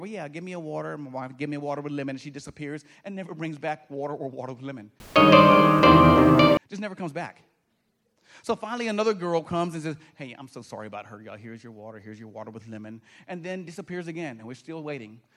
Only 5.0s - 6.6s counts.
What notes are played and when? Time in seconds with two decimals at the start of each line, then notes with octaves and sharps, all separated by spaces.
5.16 G2 D#3 G#3 C#5 D#5
5.32 C5 D5
5.50 G2 D#3 G#3
5.83 E2 C3 D#3 C5 D5
6.16 E2 C3 D#3
6.39 D5